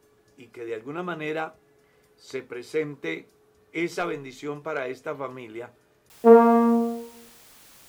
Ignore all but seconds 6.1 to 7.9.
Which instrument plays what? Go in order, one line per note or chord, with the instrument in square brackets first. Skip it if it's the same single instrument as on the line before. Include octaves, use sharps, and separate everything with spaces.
[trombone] A#3